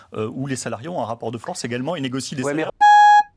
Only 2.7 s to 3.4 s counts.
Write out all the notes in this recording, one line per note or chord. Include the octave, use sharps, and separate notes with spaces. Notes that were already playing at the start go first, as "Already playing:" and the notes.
G#5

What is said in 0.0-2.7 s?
euh, où les salariés ont un rapport de force également et négocient des ouais, salaires